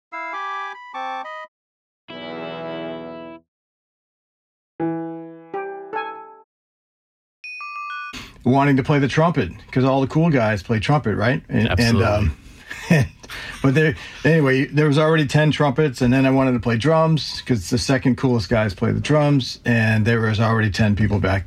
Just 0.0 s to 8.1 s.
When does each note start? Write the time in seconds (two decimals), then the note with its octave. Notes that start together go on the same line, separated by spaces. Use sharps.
0.13 E4 F5 E6
0.33 G4 G#5 B5 D6
0.74 B5
0.94 C4 A5 C#6 D6
1.24 D#5 B5
2.10 B1 E2 E4
4.80 E3
5.54 G4
5.93 A4 G#5
7.44 D#7
7.61 D6
7.76 D6
7.90 F#6